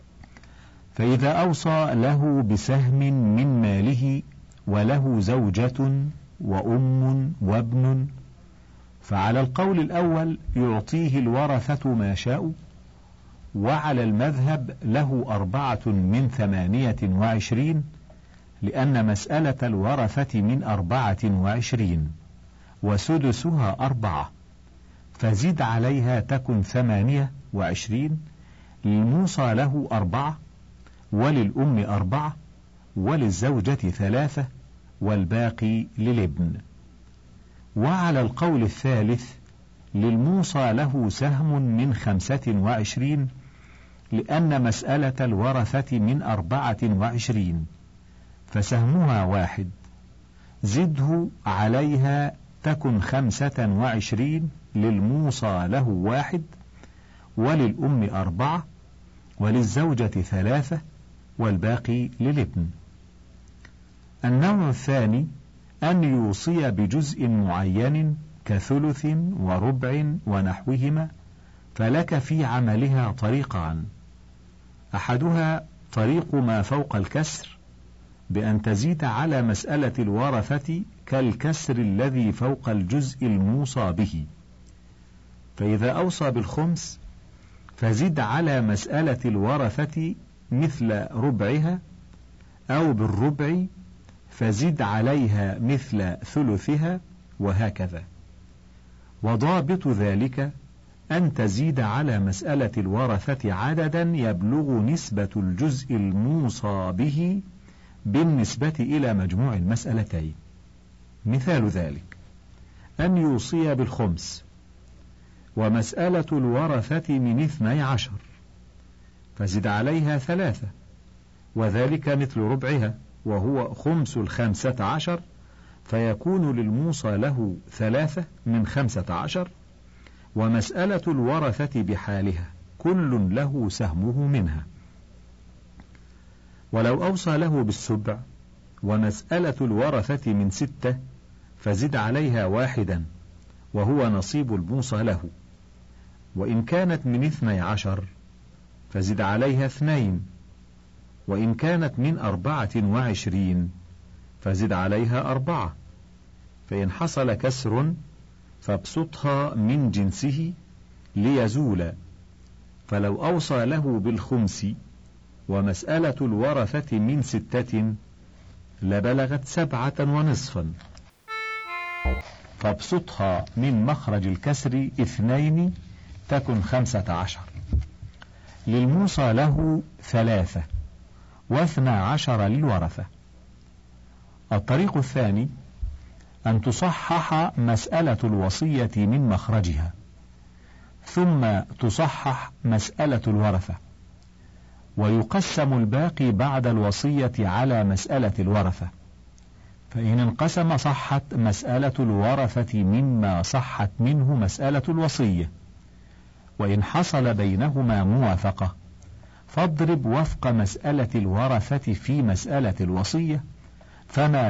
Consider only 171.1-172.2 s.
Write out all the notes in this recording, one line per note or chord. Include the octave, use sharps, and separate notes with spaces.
A4
F4
C2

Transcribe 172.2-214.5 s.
فابسطها من مخرج الكسر اثنين تكن خمسة عشر. للموصى له ثلاثة واثنى عشر للورثة. الطريق الثاني أن تصحح مسألة الوصية من مخرجها ثم تصحح مسألة الورثة ويقسم الباقي بعد الوصية على مسألة الورثة. فإن انقسم صحت مسألة الورثة مما صحت منه مسألة الوصية. وإن حصل بينهما موافقة فاضرب وفق مسألة الورثة في مسألة الوصية فما